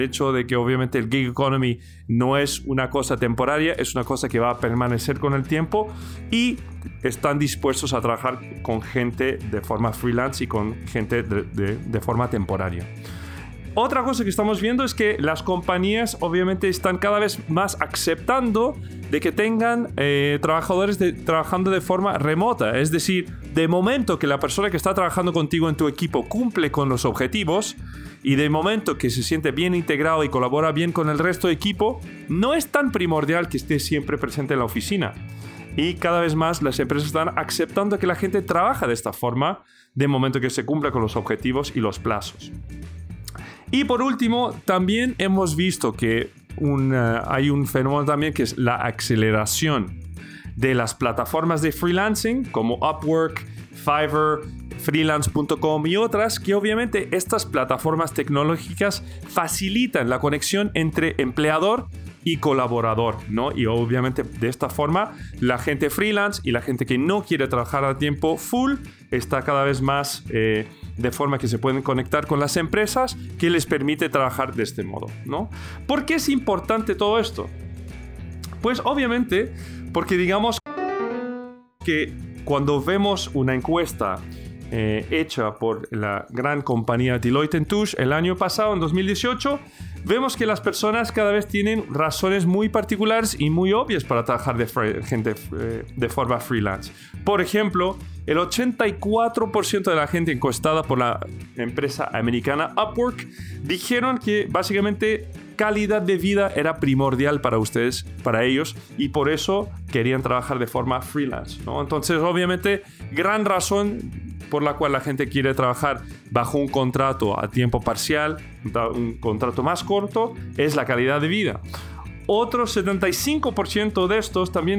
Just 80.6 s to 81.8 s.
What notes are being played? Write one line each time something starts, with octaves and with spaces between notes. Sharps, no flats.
D4
F#4
G4
A#3
B3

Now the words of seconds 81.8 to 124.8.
que cuando vemos una encuesta eh, hecha por la gran compañía Deloitte Touche el año pasado, en 2018, vemos que las personas cada vez tienen razones muy particulares y muy obvias para trabajar de gente eh, de forma freelance. Por ejemplo, el 84% de la gente encuestada por la empresa americana Upwork dijeron que básicamente calidad de vida era primordial para ustedes, para ellos, y por eso querían trabajar de forma freelance. ¿no? Entonces, obviamente, gran razón por la cual la gente quiere trabajar bajo un contrato a tiempo parcial, un contrato más corto, es la calidad de vida. Otro 75% de estos también